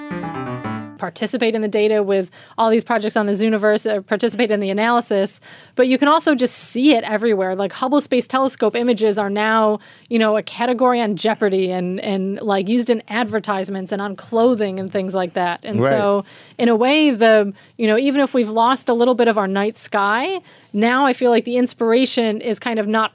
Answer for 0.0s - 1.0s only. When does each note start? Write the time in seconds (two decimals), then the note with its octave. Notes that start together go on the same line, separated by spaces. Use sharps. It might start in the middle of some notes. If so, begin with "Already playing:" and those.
Already playing: D4
0.11 F3
0.23 E3
0.34 C3
0.46 B2 D4
0.64 A2